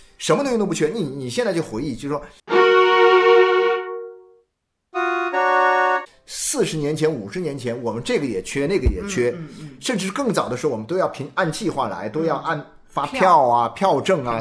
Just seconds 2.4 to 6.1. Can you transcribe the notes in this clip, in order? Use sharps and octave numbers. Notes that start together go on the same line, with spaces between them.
F#4 A#4
F4 F#4 D#6
D4 F#4 C#5 A#5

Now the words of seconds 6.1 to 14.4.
四十年前、五十年前，我们这个也缺，那个也缺，甚至更早的时候，我们都要凭按计划来，都要按发票。啊、票证啊。